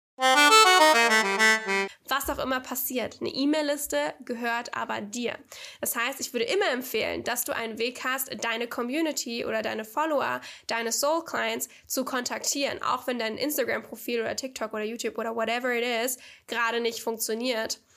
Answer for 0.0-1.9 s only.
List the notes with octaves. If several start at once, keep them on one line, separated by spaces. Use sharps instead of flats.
C4
D4
A4
F#4
D#4
A#3
A3
G3
A3
G3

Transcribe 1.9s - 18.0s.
was auch immer passiert passiert. Eine E-Mail-Liste gehört aber dir. Das heißt, ich würde immer empfehlen, dass du einen Weg hast, deine Community oder deine Follower, deine Soul Clients zu kontaktieren, auch wenn dein Instagram-Profil oder TikTok oder YouTube oder whatever it is gerade nicht funktioniert.